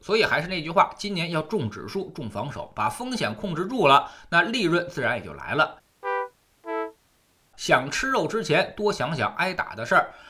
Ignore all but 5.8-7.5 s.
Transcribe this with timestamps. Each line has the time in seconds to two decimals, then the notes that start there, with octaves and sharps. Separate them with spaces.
6.04 G4 B4
6.66 E4 A4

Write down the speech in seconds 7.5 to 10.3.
想吃肉之前，多想想挨打的事儿。